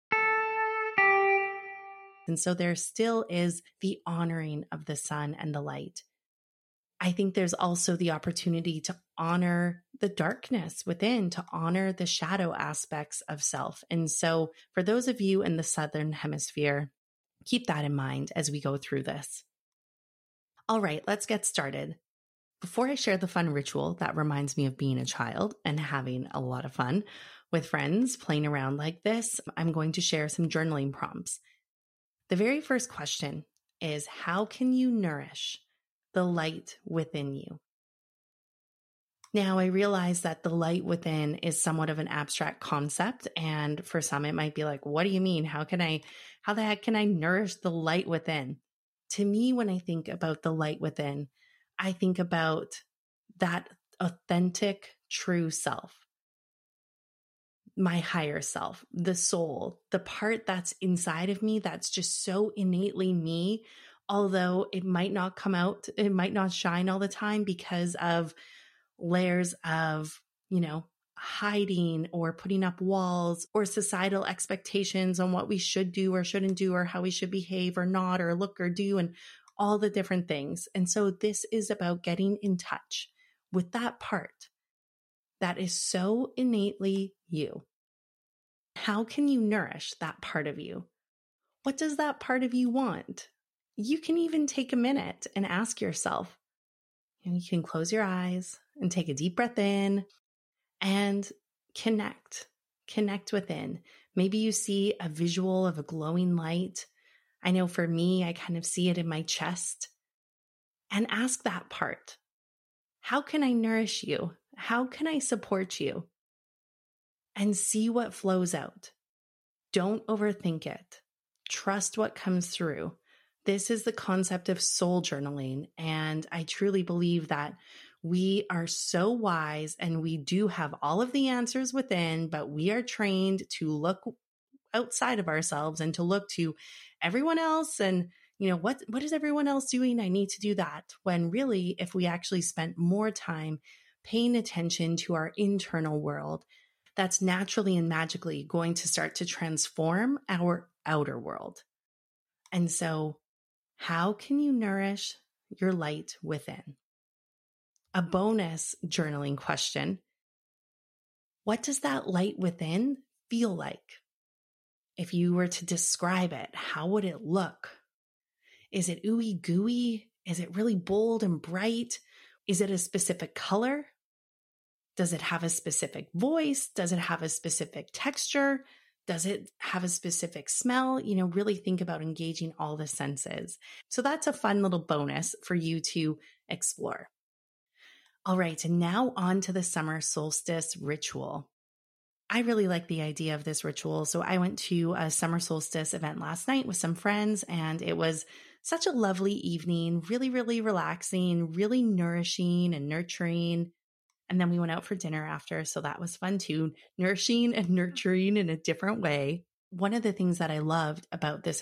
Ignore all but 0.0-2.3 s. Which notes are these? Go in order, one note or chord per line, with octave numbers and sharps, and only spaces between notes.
A4
G4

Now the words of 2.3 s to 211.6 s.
And so there still is the honoring of the sun and the light. I think there's also the opportunity to honor the darkness within, to honor the shadow aspects of self. And so for those of you in the Southern hemisphere, keep that in mind as we go through this. All right, let's get started. Before I share the fun ritual that reminds me of being a child and having a lot of fun with friends playing around like this, I'm going to share some journaling prompts. The very first question is how can you nourish the light within you? Now I realize that the light within is somewhat of an abstract concept. And for some, it might be like, what do you mean? How can I, how the heck can I nourish the light within? To me, when I think about the light within, I think about that authentic, true self, my higher self, the soul, the part that's inside of me that's just so innately me. Although it might not come out, it might not shine all the time because of layers of, you know, hiding or putting up walls or societal expectations on what we should do or shouldn't do or how we should behave or not or look or do and all the different things. And so this is about getting in touch with that part that is so innately you. How can you nourish that part of you? What does that part of you want? You can even take a minute and ask yourself, and you can close your eyes and take a deep breath in and connect, connect within. Maybe you see a visual of a glowing light I know for me, I kind of see it in my chest and ask that part. How can I nourish you? How can I support you? And see what flows out. Don't overthink it. Trust what comes through. This is the concept of soul journaling. And I truly believe that We are so wise and we do have all of the answers within, but we are trained to look outside of ourselves and to look to everyone else and you know what what is everyone else doing i need to do that when really if we actually spent more time paying attention to our internal world that's naturally and magically going to start to transform our outer world and so how can you nourish your light within a bonus journaling question what does that light within feel like if you were to describe it, how would it look? Is it ooey gooey? Is it really bold and bright? Is it a specific color? Does it have a specific voice? Does it have a specific texture? Does it have a specific smell? You know, really think about engaging all the senses. So that's a fun little bonus for you to explore. All right. And now on to the summer solstice ritual. I really like the idea of this ritual. So I went to a summer solstice event last night with some friends and it was such a lovely evening, really, really relaxing, really nourishing and nurturing. And then we went out for dinner after. So that was fun too, nourishing and nurturing in a different way. One of the things that I loved about this